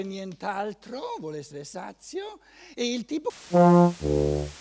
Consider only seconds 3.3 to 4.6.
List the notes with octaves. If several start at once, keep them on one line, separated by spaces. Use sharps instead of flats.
F3
D2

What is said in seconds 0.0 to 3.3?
nient'altro, vuole essere sazio, e il tipo